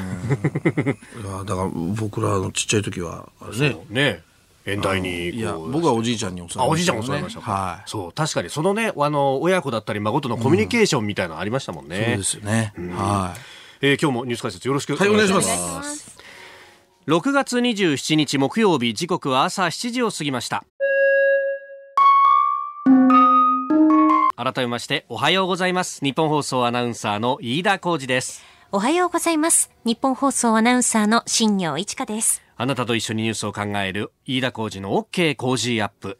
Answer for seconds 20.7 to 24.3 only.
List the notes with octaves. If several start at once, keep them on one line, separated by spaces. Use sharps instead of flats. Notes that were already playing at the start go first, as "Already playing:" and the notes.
C#5
C#6
D6
C4
D#6
D#4
C#6
C6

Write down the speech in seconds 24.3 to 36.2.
改めましておはようございます。日本放送アナウンサーの飯田浩二です。おはようございます。日本放送アナウンサーの新業一華ですあなたと一緒にニュースを考える飯田浩二の OK 工事アップ。